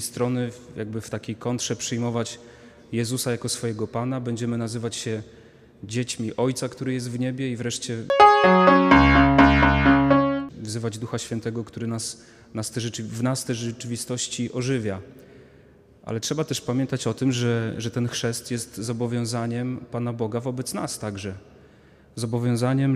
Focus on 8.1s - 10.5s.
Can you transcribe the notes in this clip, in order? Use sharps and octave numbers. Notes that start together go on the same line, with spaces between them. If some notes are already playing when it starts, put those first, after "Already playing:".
Already playing: C#5
G#4
F#3
C#4
C#2
C#3
C#2
C#2
C#3
C#4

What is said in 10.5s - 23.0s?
wzywać Ducha Świętego, który nas, nas te w nas te rzeczywistości ożywia. Ale trzeba też pamiętać o tym, że, że ten chrzest jest zobowiązaniem Pana Boga wobec nas także. Zobowiązaniem,